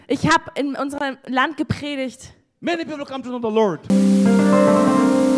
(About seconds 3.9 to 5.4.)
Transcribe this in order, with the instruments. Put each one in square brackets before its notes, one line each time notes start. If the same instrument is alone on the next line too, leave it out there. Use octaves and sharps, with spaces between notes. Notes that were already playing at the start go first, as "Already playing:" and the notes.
Already playing: [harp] G3 C4 D4
A#3
D4
C4
A3
C4
C4
A#3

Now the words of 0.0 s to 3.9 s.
Ich habe in unserem Land gepredigt. Many people come to know the Lord.